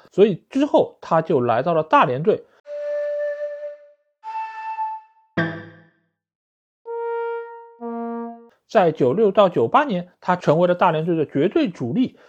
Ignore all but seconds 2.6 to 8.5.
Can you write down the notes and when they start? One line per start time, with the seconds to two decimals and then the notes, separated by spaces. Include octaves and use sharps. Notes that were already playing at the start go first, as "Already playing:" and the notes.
2.67 D5
4.24 A5
5.37 G#2 E3 G6 A6
6.88 A#4
7.81 A#3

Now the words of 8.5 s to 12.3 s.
在九六到九八年，他成为了大连队的绝对主力。